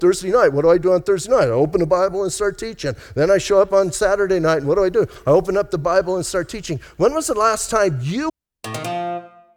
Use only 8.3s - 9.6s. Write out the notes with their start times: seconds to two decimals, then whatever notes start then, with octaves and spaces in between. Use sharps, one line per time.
8.64 A2
8.74 D#3
8.84 F3